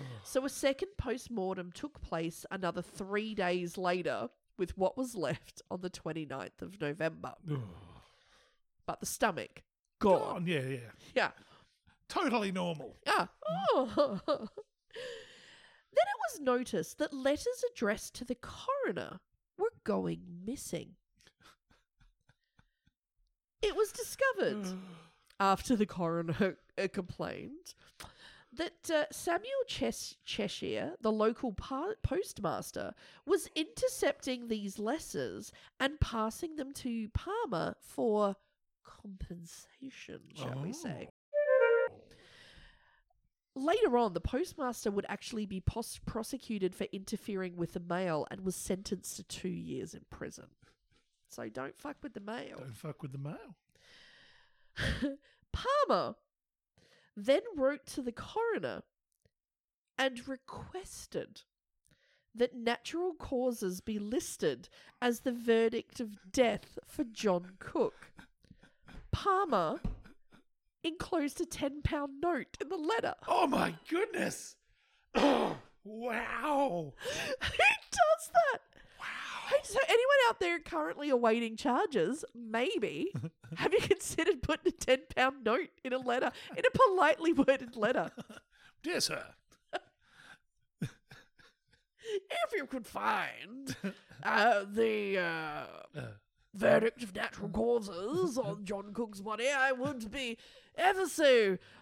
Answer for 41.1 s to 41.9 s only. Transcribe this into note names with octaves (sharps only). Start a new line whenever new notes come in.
D5
C5
A#4